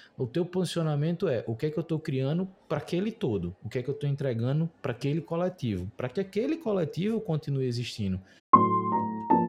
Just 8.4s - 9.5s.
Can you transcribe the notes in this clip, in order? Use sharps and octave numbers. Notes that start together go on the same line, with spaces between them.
A2 F#3 A3 C6
A#5
F3 A#3 A5